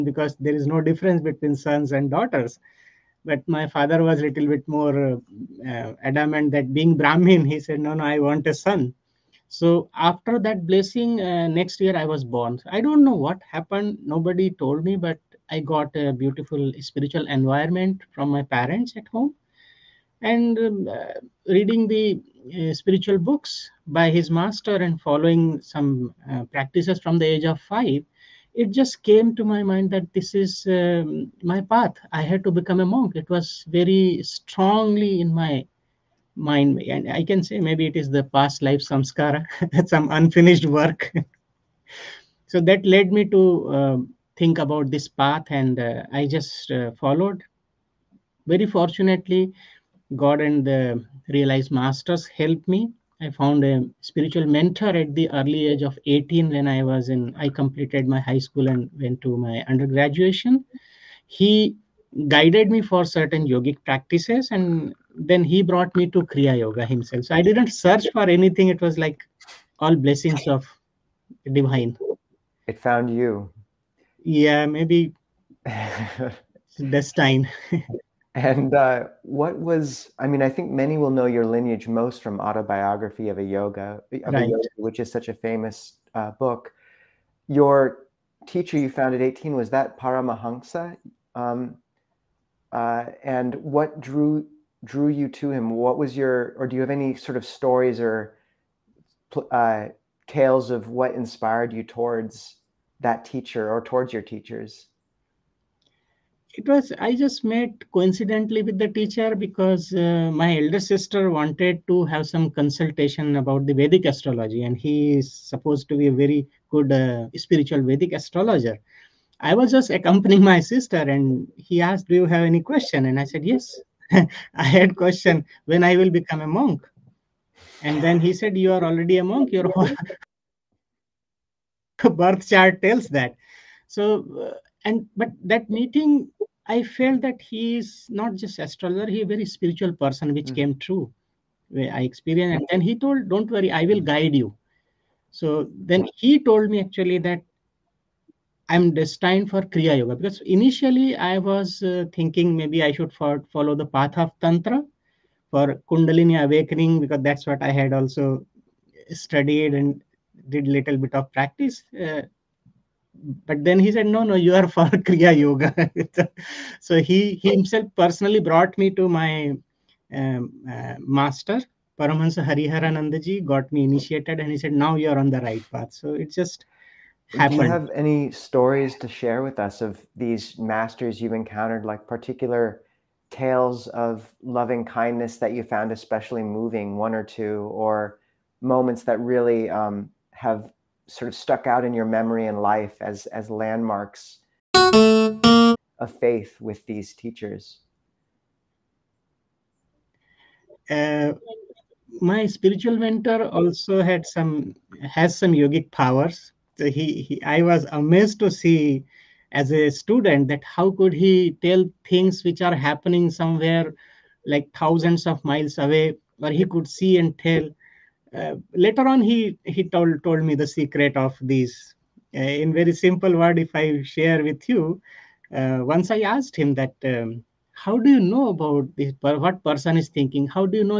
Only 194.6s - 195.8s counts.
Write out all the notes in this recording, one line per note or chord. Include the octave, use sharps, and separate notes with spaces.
F#4
A3
A#3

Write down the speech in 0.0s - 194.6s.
Because there is no difference between sons and daughters but my father was a little bit more uh, adamant that being brahmin he said no no i want a son so after that blessing uh, next year i was born i don't know what happened nobody told me but i got a beautiful spiritual environment from my parents at home and um, uh, reading the uh, spiritual books by his master and following some uh, practices from the age of 5 it just came to my mind that this is um, my path. I had to become a monk. It was very strongly in my mind, and I can say maybe it is the past life samskara, some unfinished work. so that led me to uh, think about this path, and uh, I just uh, followed. Very fortunately, God and the realized masters helped me I found a spiritual mentor at the early age of 18 when I was in, I completed my high school and went to my undergraduation. He guided me for certain yogic practices and then he brought me to Kriya Yoga himself. So I didn't search for anything. It was like all blessings of divine. It found you. Yeah, maybe destine. And uh, what was, I mean, I think many will know your lineage most from Autobiography of a Yogi, of right. a yoga which is such a famous uh, book. Your teacher you found at 18, was that Paramahansa? Um, uh, and what drew drew you to him? What was your, or do you have any sort of stories or uh, tales of what inspired you towards that teacher or towards your teachers? it was i just met coincidentally with the teacher because uh, my elder sister wanted to have some consultation about the vedic astrology and he is supposed to be a very good uh, spiritual vedic astrologer i was just accompanying my sister and he asked do you have any question and i said yes i had question when i will become a monk and then he said you are already a monk your birth chart tells that so uh, and but that meeting I felt that he is not just astrologer, he a very spiritual person, which mm. came true. I experienced, and then he told, "Don't worry, I will guide you." So then he told me actually that I'm destined for Kriya Yoga because initially I was uh, thinking maybe I should for, follow the path of Tantra for Kundalini awakening because that's what I had also studied and did little bit of practice. Uh, but then he said no no you are for kriya yoga so he, he himself personally brought me to my um, uh, master paramahansa hariharanandaji got me initiated and he said now you are on the right path so it just happened. do you have any stories to share with us of these masters you've encountered like particular tales of loving kindness that you found especially moving one or two or moments that really um, have sort of stuck out in your memory and life as as landmarks